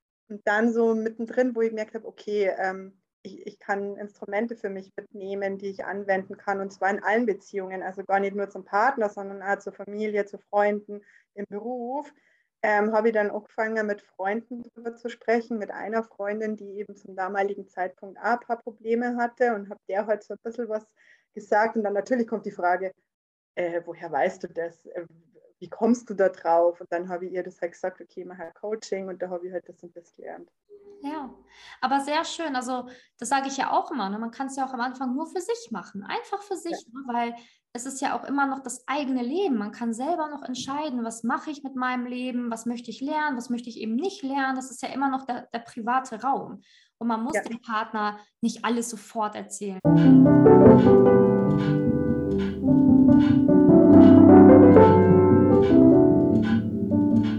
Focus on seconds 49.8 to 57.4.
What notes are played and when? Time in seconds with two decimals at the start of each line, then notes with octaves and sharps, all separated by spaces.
49.85 E3 D4
50.04 C3 C4
50.24 C3 D4
50.45 G3 F#4 A4
50.61 D5
50.65 B2 A4 C5
50.85 B2 G4 B4
51.06 G3 G4 B4
51.25 G3
51.46 D3
51.66 D3
51.86 E2
52.07 E2
52.26 G3
52.47 G3
52.63 C4
52.68 D3 D4
52.88 E2 C4
53.08 B2 D4
53.29 B2 C4
53.48 F#3 D4
53.69 F#3 E4
53.81 D4
53.89 G2 C4 E4
54.08 G2
54.17 E4
54.28 G3 D4 F#4
54.49 G2 C5
54.63 B4
54.70 F#3
54.76 A4 C5
54.90 F#3
55.11 F#3
55.31 B2
55.50 E2 G4 B4
55.70 C3 E4 G4
55.82 E4
55.91 C3 D4 F#4
56.10 F#3
56.31 A2
56.52 A2
56.72 G3
56.91 A2 D4
57.11 A2 D4